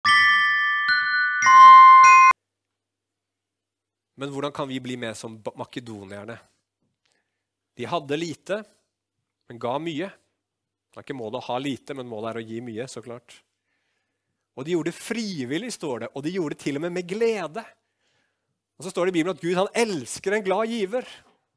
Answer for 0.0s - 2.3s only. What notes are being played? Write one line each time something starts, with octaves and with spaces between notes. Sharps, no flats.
D6 A6 B6 C#7 G7
F#6
C6 A#6 C7
F#6 C7 D#7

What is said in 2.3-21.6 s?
Men hvordan kan vi bli med som makedonierne? De hadde lite, men ga mye. Det er ikke målet å ha lite, men målet er å gi mye. så klart. Og de gjorde det frivillig, står det, og de gjorde det til og med med glede. Og så står det i Bibelen at Gud han elsker en glad giver.